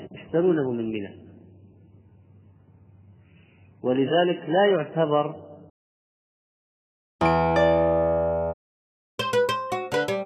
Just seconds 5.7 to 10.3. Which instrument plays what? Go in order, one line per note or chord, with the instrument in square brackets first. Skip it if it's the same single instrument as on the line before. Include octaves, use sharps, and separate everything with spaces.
[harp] E2 D7
D5
[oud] C5
B4
C5
F#4
D3 B4
G3